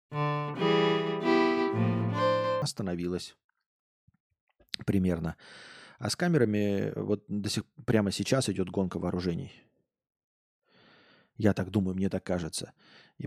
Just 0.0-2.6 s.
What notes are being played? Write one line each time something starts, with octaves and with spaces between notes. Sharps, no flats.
D3
E3 G3 G#4
B3 E4 G4
A2 F3 A#3
D4 C5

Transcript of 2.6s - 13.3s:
остановилась примерно. А с камерами вот до сих прямо сейчас идет гонка вооружений. Я так думаю, мне так кажется. И